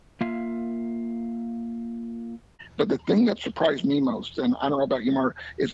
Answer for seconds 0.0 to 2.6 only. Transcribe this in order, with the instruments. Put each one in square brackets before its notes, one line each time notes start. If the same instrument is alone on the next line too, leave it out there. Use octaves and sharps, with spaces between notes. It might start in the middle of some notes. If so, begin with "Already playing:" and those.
[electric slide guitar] A#3 F4 E5 F5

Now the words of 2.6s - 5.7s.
But the thing that surprised me most, and I don't know about you, Mark, is